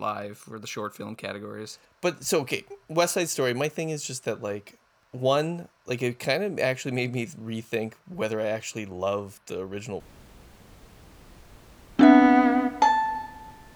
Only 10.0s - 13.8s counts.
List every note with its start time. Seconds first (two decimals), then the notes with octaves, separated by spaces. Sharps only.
11.99 B3 C4 D4 E5
12.82 A5